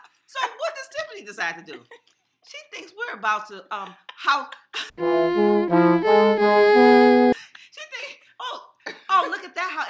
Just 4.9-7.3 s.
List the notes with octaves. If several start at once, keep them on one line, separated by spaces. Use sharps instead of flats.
E3 F4
G#3
F3 E4
G#3 A4
G#3 G#4
B3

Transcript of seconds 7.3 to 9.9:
She thinks, oh, oh, look at that house.